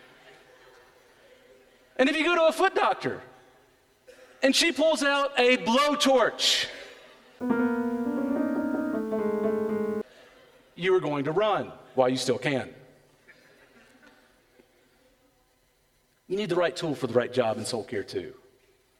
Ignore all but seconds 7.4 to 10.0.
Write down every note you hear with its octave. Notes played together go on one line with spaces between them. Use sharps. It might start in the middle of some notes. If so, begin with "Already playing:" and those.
B3
A#3
B3
D4
C#4
D4
D#4
D#4
D#4
A3
A3
G#3
A3
G#3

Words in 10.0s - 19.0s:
you are going to run while you still can. You need the right tool for the right job in soul care, too.